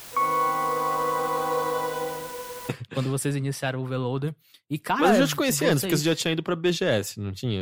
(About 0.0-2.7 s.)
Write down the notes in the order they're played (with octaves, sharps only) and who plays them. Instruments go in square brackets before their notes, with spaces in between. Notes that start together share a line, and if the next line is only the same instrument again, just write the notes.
[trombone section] D#3 B3 C4 [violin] B4 [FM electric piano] C#6